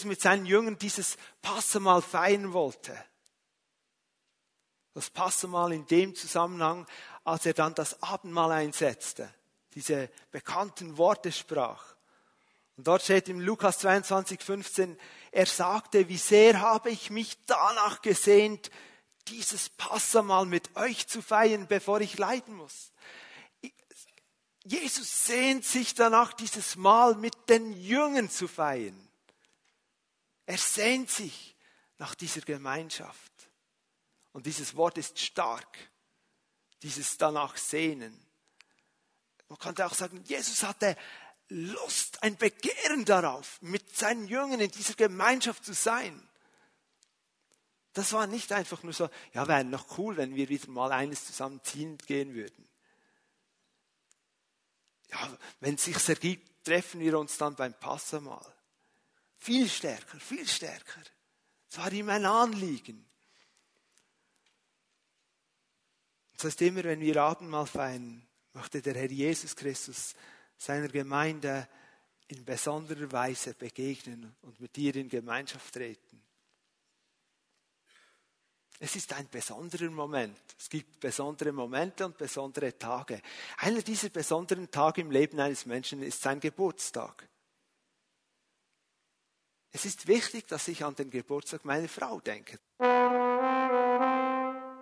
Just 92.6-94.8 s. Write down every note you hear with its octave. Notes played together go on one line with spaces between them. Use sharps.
B3
B3
C4
B3
C4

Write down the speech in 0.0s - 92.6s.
mit seinen Jüngern dieses Passamal feiern wollte. Das Passamal in dem Zusammenhang, als er dann das Abendmahl einsetzte, diese bekannten Worte sprach. Und dort steht im Lukas 22, 15, er sagte, wie sehr habe ich mich danach gesehnt, dieses Passamal mit euch zu feiern, bevor ich leiden muss. Jesus sehnt sich danach, dieses Mal mit den Jüngern zu feiern. Er sehnt sich nach dieser Gemeinschaft. Und dieses Wort ist stark. Dieses danach sehnen. Man könnte auch sagen, Jesus hatte Lust, ein Begehren darauf, mit seinen Jüngern in dieser Gemeinschaft zu sein. Das war nicht einfach nur so, ja, wäre noch cool, wenn wir wieder mal eines zusammen ziehen gehen würden. Ja, wenn es sich ergibt, treffen wir uns dann beim Passamal. Viel stärker, viel stärker. Es war ihm ein Anliegen. Das heißt, immer wenn wir Abendmahl feiern, möchte der Herr Jesus Christus seiner Gemeinde in besonderer Weise begegnen und mit ihr in Gemeinschaft treten. Es ist ein besonderer Moment. Es gibt besondere Momente und besondere Tage. Einer dieser besonderen Tage im Leben eines Menschen ist sein Geburtstag. Es ist wichtig, dass ich an den Geburtstag meiner Frau denke,